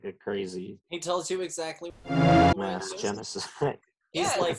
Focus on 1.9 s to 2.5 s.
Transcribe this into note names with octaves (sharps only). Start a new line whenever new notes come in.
F2 C#3 E3 F5